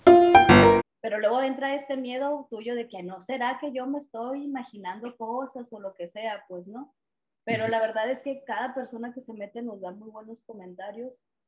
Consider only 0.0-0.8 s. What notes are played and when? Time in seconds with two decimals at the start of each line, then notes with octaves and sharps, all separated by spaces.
0.07 F4
0.35 G5
0.49 G1
0.63 A#4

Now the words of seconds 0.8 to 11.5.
pero luego entra este miedo tuyo de que no será que yo me estoy imaginando cosas o lo que sea, pues no. Pero la verdad es que cada persona que se mete nos da muy buenos comentarios